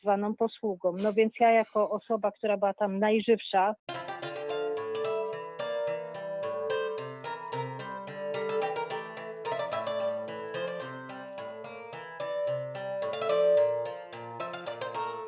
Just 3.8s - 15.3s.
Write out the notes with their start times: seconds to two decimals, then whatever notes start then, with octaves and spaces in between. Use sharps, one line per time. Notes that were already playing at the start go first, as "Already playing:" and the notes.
3.89 F4
3.94 F3 E4
4.08 G4
4.22 D3 F4
4.36 G4
4.49 F3 F5
4.77 A2
4.95 D5
5.04 G3 E5
5.33 E3
5.59 A#3 D5
5.87 E3
6.14 G3
6.43 A2
6.70 G3 C5
6.98 C3
7.24 E3 A#4
7.52 C3 A#4
7.79 G3 C5
8.07 D3
8.34 G3 A#4
8.49 A4
8.62 E3 G4
8.76 A#4
8.90 A3 G4
9.17 E3
9.45 F3 A#4
9.52 E5
9.59 D5
9.72 A2 E5
9.87 D5
10.00 G3
10.28 E3
10.54 F3 C5
10.68 D5
10.80 C3 C5
11.09 G3
11.38 A2
11.64 A#3
11.93 E3
12.20 E3 D5
12.47 C3
12.75 G3
13.02 A2
13.13 F5
13.21 E5
13.29 F3 D5
13.57 A#2
13.85 F3
14.13 A#2
14.40 F3 E5
14.53 F5
14.66 A#2 D5
14.81 C5
14.94 A3 A#4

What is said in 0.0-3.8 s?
zwaną posługą. No więc ja jako osoba, która była tam najżywsza,